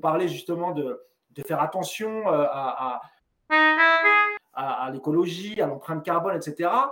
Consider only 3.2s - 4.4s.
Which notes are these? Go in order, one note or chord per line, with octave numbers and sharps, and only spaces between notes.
D#4
E4
G#4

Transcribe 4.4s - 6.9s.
à, l'écologie, à l'empreinte carbone, etc.